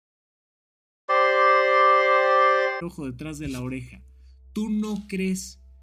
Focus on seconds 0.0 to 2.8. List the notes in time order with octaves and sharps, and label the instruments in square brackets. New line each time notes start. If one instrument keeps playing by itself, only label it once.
[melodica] G4 C5 D5 C6